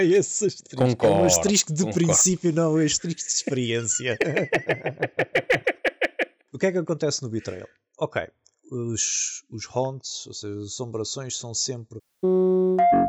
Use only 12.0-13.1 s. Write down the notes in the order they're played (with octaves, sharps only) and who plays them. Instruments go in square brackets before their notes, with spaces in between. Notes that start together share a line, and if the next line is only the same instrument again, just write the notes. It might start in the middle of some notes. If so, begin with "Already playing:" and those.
[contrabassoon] F#3
[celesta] F5
[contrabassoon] F#1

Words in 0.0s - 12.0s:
é esse asterisco. é um Concordo, asterisco de concordo. princípio, não é um asterisco de experiência. o que é que acontece no Betrayal? Ok, os, os haunts, ou seja, as assombrações são sempre